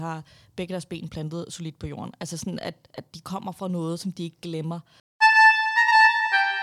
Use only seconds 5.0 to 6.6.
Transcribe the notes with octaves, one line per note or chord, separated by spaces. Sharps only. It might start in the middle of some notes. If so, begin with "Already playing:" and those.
A5
A5
A#5
A#5
A5
G5